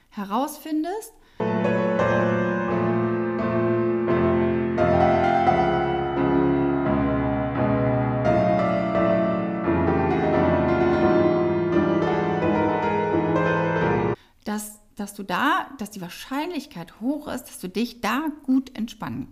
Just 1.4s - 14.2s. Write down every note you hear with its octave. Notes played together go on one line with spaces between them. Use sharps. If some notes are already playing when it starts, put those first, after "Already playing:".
Already playing: A#2 F#3 A3 A4 B4
B4 C#5
A#2 F#3 A3 C5 D5
A#2 F3 A3
A#2 F3 A3
F2 C3 F3 A3
F2 C3 F3 A3 D#5 F5
G5
E5 F#5
F5 G5
C#2 C#3 F3 E5 F#5
C#2 C#3 F3
C#2 B2 G#3
C#2 B2 G#3
A2 F#3 A3 D#5 F5
D5 E5
A2 F#3 A3 D5 E5
F2 C#3 E3 A3
G4 A4
F#4 G#4
D#4
F2 C#3 E3 A3 D4 E4
F4
F#4
D#4 F4
G#2 E3 G3
G#2 E3 G3 D4
A4
F#4 G#4
G#2 E3 G#3 B4
A#4
A4
G#4 A#4
G#2 E3 G#3
C5
A4 B4
A4
C2 A#2 G3 G#4 A#4